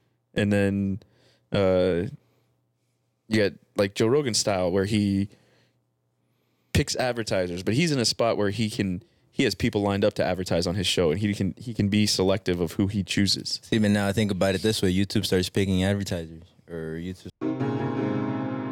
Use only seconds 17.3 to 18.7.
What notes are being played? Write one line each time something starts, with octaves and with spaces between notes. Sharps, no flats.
C3 D#3
A#2 C#3
A#2 C#3
G#2 C3